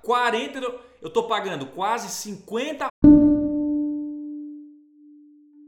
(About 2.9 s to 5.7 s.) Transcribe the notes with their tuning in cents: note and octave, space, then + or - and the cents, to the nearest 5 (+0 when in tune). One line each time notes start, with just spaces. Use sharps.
D4 +15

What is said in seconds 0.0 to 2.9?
42, eu estou pagando quase 50,